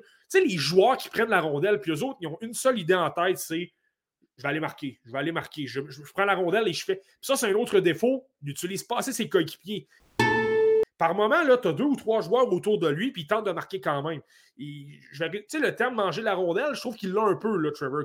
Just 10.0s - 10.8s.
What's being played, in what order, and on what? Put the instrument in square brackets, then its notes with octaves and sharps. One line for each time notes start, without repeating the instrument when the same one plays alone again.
[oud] A4